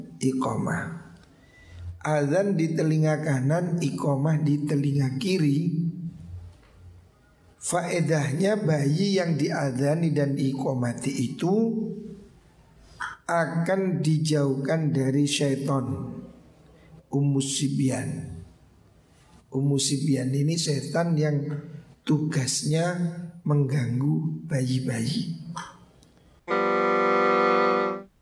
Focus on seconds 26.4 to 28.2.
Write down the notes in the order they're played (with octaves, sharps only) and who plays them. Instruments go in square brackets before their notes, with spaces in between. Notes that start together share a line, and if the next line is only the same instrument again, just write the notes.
[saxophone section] F3 G3 B3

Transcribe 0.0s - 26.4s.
ikomah. Azan di telinga kanan, ikomah di telinga kiri. Faedahnya bayi yang diadani dan diikomati itu akan dijauhkan dari syaitan umusibian Umusibian ini setan yang tugasnya mengganggu bayi-bayi.